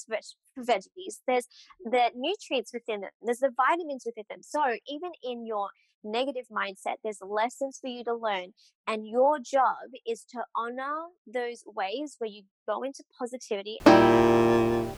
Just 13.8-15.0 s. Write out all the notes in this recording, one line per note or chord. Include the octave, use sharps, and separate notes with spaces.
A#2 D#3 G3 E4